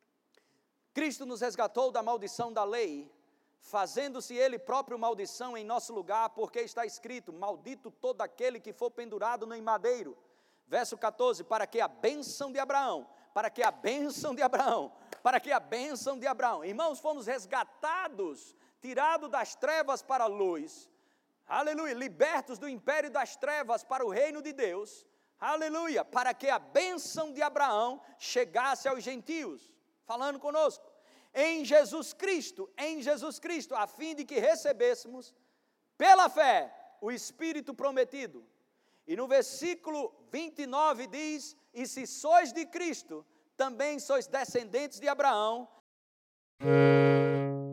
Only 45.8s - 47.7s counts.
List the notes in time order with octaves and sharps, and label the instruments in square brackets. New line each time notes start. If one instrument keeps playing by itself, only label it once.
[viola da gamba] C#3 [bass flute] A#4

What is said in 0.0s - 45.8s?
Cristo nos resgatou da maldição da lei, fazendo-se Ele próprio maldição em nosso lugar, porque está escrito: Maldito todo aquele que for pendurado no madeiro. Verso 14: Para que a bênção de Abraão para que a bênção de Abraão, para que a bênção de Abraão. Irmãos, fomos resgatados, tirados das trevas para a luz. Aleluia, libertos do império das trevas para o reino de Deus. Aleluia, para que a bênção de Abraão chegasse aos gentios. Falando conosco. Em Jesus Cristo, em Jesus Cristo, a fim de que recebêssemos pela fé o Espírito prometido. E no versículo 29 diz: E se sois de Cristo, também sois descendentes de Abraão